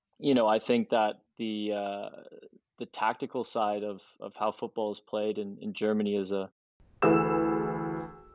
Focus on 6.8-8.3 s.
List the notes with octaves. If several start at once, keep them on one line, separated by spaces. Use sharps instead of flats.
D2 E3 G#4 B4 E6 E7